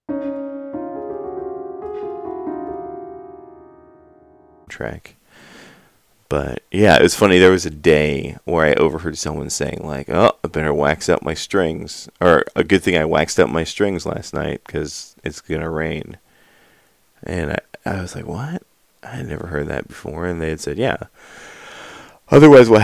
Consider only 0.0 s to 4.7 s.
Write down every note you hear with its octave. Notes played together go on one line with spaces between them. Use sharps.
C#4 D#4
D#4 F4
G#4
G4
F#4
F4 G4
F#4 G#4
F4 G4
E4 F#4
D#4 F4
F4 G4